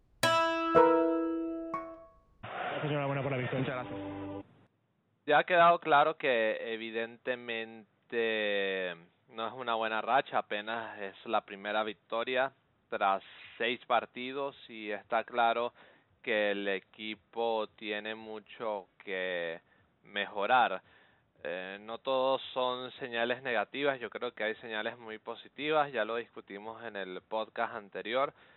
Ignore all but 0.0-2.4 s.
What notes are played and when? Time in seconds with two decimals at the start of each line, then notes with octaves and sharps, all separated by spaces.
0.23 E4
0.75 A#4 B4 E5
1.74 C#6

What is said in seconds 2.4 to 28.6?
Gracias, enhorabuena por la victoria. Muchas gracias. Ya ha quedado claro que evidentemente no es una buena racha, apenas es la primera victoria tras seis partidos y está claro que el equipo tiene mucho que mejorar. Eh, no todos son señales negativas, yo creo que hay señales muy positivas, ya lo discutimos en el podcast anterior,